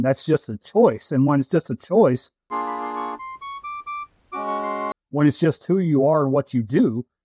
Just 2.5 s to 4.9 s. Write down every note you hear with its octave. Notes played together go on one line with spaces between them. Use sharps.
A#3 D4 F4 G#4 C6
B5
C6
C#6
C6
C#6
D6
D6
G#3 C#4 F#4 D6
C#6
C6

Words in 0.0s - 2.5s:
That's just a choice. And when it's just a choice,